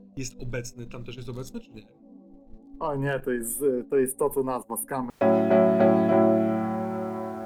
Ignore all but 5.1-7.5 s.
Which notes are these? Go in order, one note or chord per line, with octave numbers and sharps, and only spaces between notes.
A2 F#3 C#4 E4
A2 F#3 C#4 E4
A2 F#3 C#4 E4
A2 F#3 C#4 E4